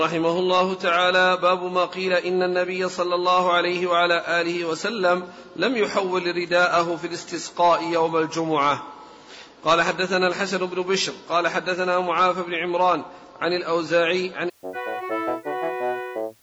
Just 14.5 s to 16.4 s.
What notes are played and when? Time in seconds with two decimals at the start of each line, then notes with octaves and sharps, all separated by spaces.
14.63 F#2
14.74 F#4 B4
14.86 A2
15.00 F#4
15.09 A2 E4 A4
15.27 B2
15.45 D3 F#4 B4
15.62 E3
15.80 B2
16.15 A2